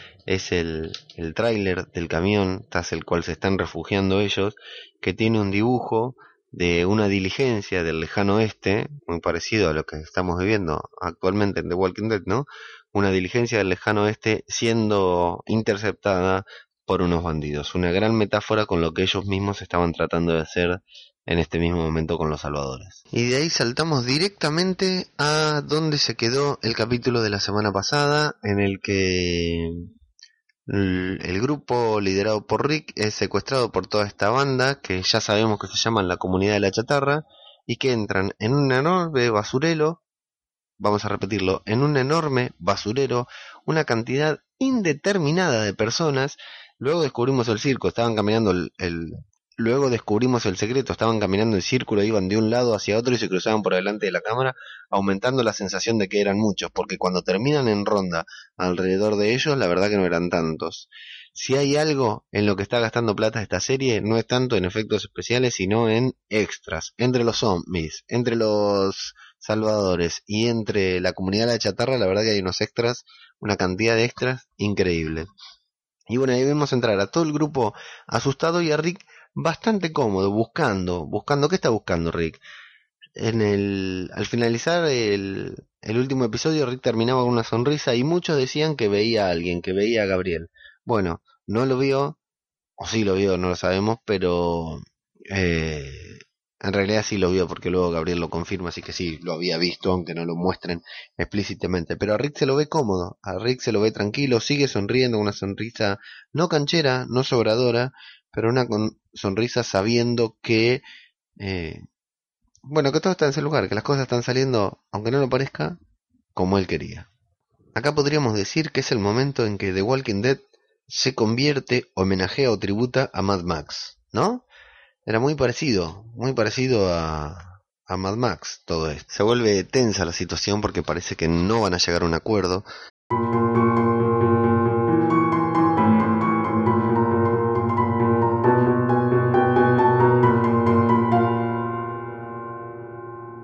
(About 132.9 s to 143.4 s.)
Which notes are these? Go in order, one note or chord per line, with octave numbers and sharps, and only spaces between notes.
A#2 B5
A#2 C6
A#2 C#6
A#2 C6
A#2
A#2
A#2
A#2
E3
E3 C#6
E3 C6
E3 C6
A2 B5
A2 C6
E3 C#6
A2 C6
A#2 B5
A#2
A#5
A#2
C6
A#2
A#2 C6
C6
A#2 B5
A#2 B5
A#2 A#5
B2 A5
B2
B2 G#5
B2
B2 G5
B2 G#5
B2 A5
B2 A#5
A#2 B5
A#2 C6
A#2 C6
A#2 B5
A#2 F5